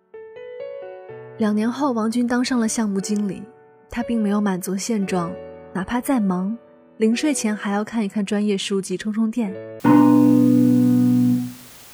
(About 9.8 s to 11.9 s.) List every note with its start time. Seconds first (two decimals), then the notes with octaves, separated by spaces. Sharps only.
9.84 B1 B3 D4 G#5 A#5 C6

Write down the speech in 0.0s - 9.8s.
两年后，王军当上了项目经理，他并没有满足现状，哪怕再忙，临睡前还要看一看专业书籍，充充电，